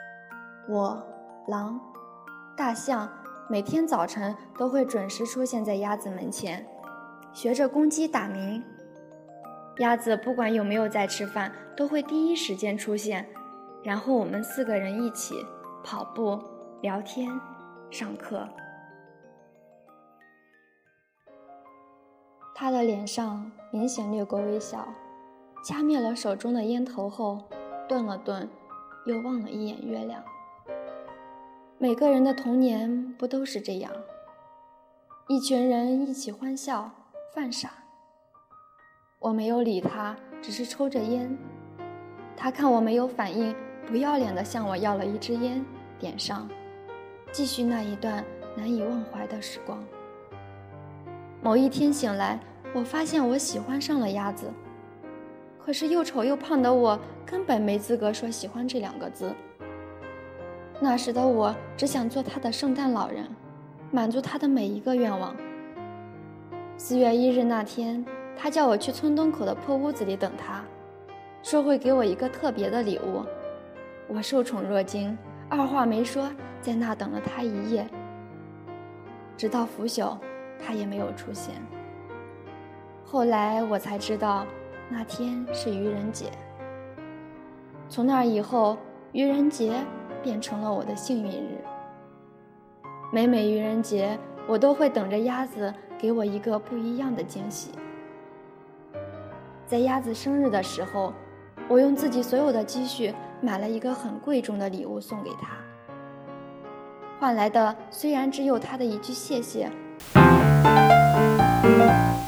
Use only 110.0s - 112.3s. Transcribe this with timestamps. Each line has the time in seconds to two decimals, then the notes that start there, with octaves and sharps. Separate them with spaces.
110.16 E2 C3 F3
110.40 D2
110.64 D3 A3 A5
110.76 G5
110.90 D2 F5
111.14 D3 A3
111.39 A#1 G5
111.64 A2 G3 A#3
111.80 F5
111.88 A#1 G5